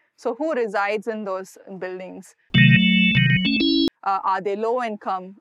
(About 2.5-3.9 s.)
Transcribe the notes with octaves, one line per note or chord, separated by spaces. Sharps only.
C3 D#3 F#3 A3
C3 D#3 F#3
F#3
A3 C#4
C#4 E4